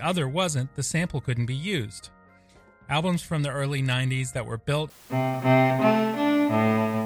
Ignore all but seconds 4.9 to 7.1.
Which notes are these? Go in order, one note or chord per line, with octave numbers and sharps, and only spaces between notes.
C3
C3
A3
D4
A2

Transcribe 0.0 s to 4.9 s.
other wasn't, the sample couldn't be used. Albums from the early 90s that were built